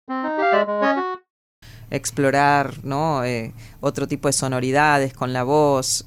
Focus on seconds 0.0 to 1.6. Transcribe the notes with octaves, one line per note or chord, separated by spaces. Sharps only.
C4
D#4
G4 F5
G#3 D5 E5
G#3
C#4 C#5 D#5
F#4